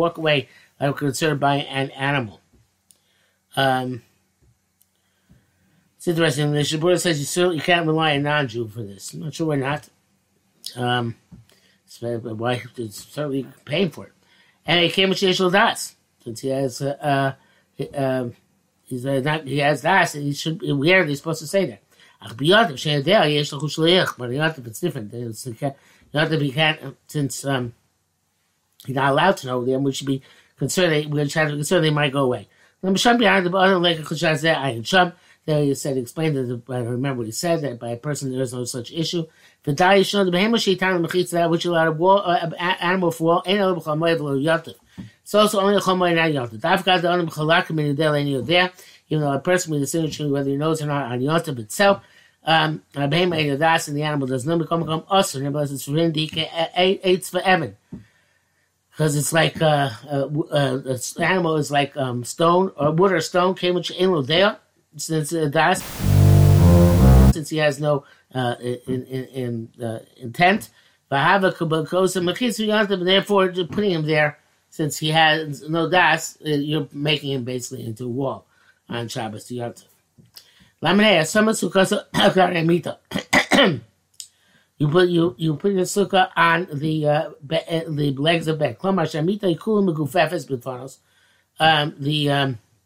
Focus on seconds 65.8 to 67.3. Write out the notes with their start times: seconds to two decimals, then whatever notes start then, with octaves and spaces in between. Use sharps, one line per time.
66.01 G1
66.59 F2
66.96 C2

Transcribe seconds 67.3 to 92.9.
since he has no uh, in, in, in uh, intent. Therefore, putting him there. Since he has no das, uh, you're making him basically into a wall on Shabbos to Yom Some You put you you put your sukkah on the uh, be, uh, the legs of bed. Um, the um,